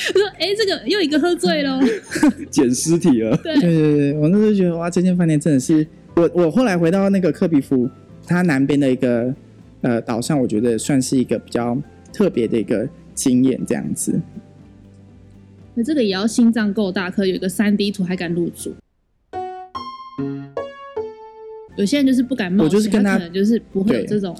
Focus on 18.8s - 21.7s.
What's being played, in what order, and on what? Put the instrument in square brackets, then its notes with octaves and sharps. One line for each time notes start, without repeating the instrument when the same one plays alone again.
[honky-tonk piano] F#4
C6
C#3
C#5
A4